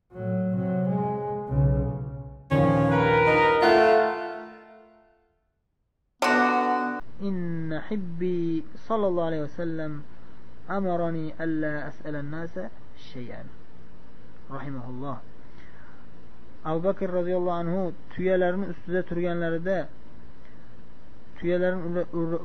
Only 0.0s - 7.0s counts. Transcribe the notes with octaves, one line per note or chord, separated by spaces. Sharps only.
A2 F#3
C3 F#3
G#3
B1 C#3
A#1 D#2 F3 C#4
G2 A#4 B4
D#4
A3 F4 E5 F#5 F#6
D3 B3 F#4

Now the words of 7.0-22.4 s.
إن حبي صلى الله عليه وسلم أمرني ألا أسأل الناس شيئا rahimahulloh abu bakr roziyallohu anhu tuyalarni ustida turganlarida tuyalarini